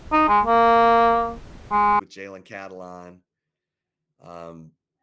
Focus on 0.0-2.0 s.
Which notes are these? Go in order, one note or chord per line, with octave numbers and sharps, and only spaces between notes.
D#4
G#3
A#3
G#3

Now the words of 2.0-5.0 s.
with Jalen Catalon. Um,